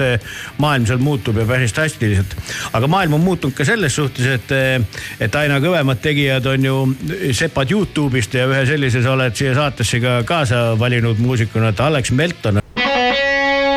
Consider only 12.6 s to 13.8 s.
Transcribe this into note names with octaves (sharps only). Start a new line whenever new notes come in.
B3
C#4
B3
C#4